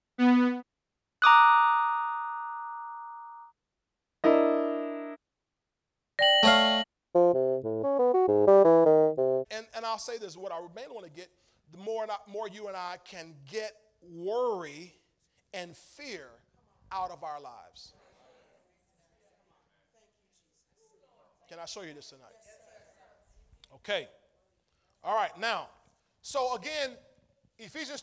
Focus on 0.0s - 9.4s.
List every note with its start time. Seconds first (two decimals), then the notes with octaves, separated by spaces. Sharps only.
0.18 B3
1.22 A#5 D6 D#6 F#6
4.24 D4 E4 A#4 D#5
6.19 D5 G5 A#6 F#7
6.43 A3 C#5 F5
7.15 F3
7.34 C3
7.64 A2
7.83 C#4
7.99 B3
8.14 F#4
8.28 G#2
8.47 G3
8.64 E3
8.86 D#3
9.18 C3